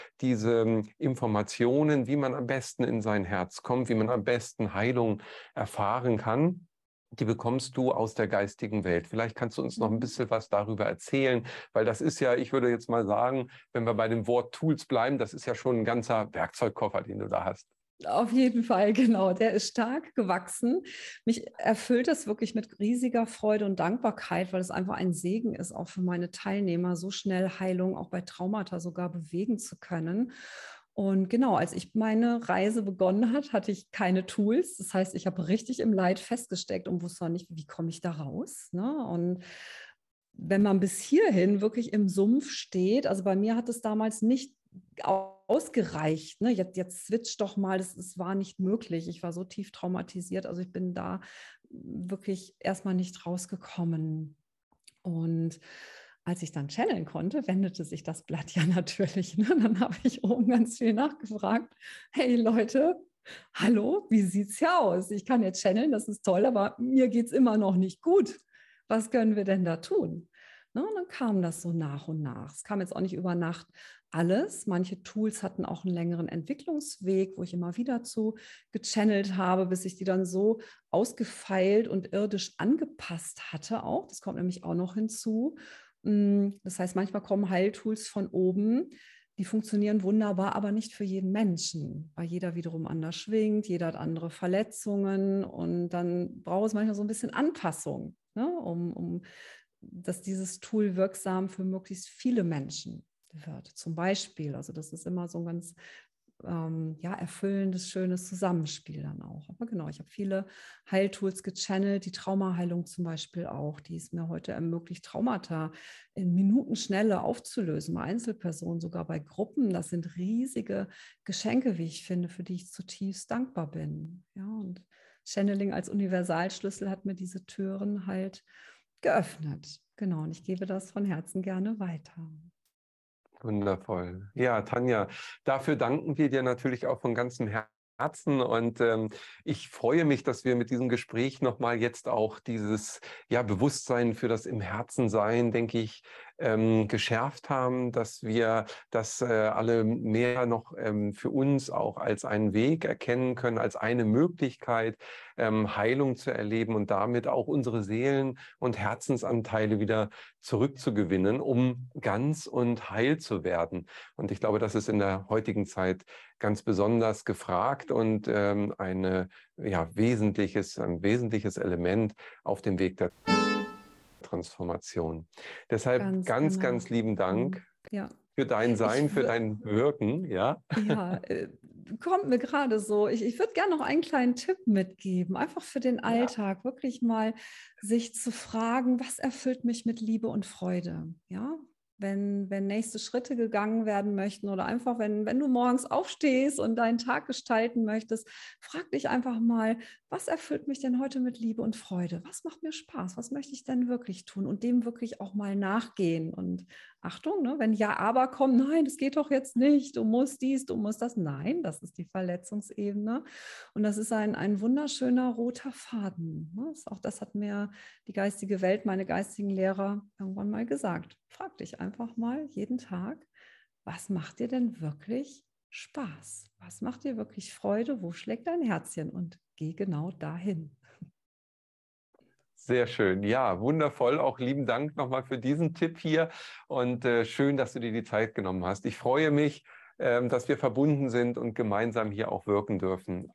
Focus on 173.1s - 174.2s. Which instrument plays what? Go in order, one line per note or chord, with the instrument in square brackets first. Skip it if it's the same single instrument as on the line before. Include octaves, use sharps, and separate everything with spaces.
[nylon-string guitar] G#3 B3 D4 [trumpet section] A4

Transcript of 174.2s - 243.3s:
Transformation. Deshalb ganz ganz, genau. ganz lieben Dank. Mhm. Ja. Für dein Sein, für dein Wirken, ja? Ja, äh, kommt mir gerade so. Ich, ich würde gerne noch einen kleinen Tipp mitgeben, einfach für den Alltag, ja. wirklich mal sich zu fragen, was erfüllt mich mit Liebe und Freude? Ja, wenn, wenn nächste Schritte gegangen werden möchten oder einfach, wenn, wenn du morgens aufstehst und deinen Tag gestalten möchtest, frag dich einfach mal, was erfüllt mich denn heute mit Liebe und Freude? Was macht mir Spaß? Was möchte ich denn wirklich tun? Und dem wirklich auch mal nachgehen. Und Achtung, ne, wenn Ja, aber kommt, nein, das geht doch jetzt nicht, du musst dies, du musst das. Nein, das ist die Verletzungsebene. Und das ist ein, ein wunderschöner roter Faden. Ne? Auch das hat mir die geistige Welt, meine geistigen Lehrer irgendwann mal gesagt. Frag dich einfach mal jeden Tag, was macht dir denn wirklich Spaß? Was macht dir wirklich Freude? Wo schlägt dein Herzchen? Und geh genau dahin. Sehr schön. Ja, wundervoll. Auch lieben Dank nochmal für diesen Tipp hier und äh, schön, dass du dir die Zeit genommen hast. Ich freue mich, äh, dass wir verbunden sind und gemeinsam hier auch wirken dürfen.